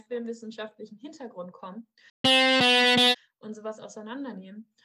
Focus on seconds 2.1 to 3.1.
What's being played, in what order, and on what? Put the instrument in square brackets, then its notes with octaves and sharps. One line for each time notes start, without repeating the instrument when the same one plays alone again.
[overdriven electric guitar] C4
B3
B3